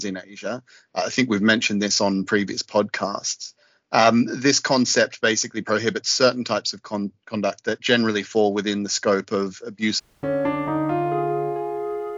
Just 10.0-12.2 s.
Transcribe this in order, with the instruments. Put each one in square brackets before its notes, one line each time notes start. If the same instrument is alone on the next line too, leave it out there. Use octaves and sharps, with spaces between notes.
[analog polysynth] D3 [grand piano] C#4
[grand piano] D4
[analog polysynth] D3 [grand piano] D#4
[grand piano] F4
[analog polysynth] G#4
G#4